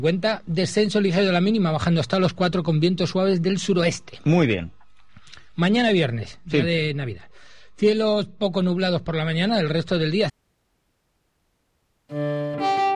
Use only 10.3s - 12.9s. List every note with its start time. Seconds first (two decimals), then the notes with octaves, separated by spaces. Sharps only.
12.11 D3
12.61 G4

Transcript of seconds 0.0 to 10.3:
cuenta, descenso ligero de la mínima bajando hasta los 4 con vientos suaves del suroeste. muy bien. Mañana viernes, Sí. día de Navidad. Cielos poco nublados por la mañana, el resto del día